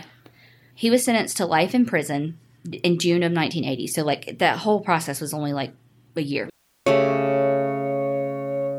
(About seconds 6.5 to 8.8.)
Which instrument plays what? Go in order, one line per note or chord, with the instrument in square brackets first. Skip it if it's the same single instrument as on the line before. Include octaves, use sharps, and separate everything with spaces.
[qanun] C#3 A3 G4 [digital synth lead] C#5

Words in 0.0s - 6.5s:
know? He was sentenced to life in prison in June of 1980. So, like, that whole process was only like a year.